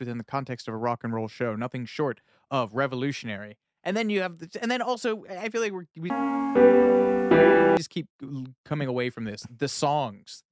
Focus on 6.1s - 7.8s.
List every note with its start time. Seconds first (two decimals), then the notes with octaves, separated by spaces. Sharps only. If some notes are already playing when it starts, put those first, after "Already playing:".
Already playing: A#3 C#4
6.55 G3 B3
7.31 E3 G3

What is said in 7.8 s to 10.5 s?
just keep coming away from this. The songs,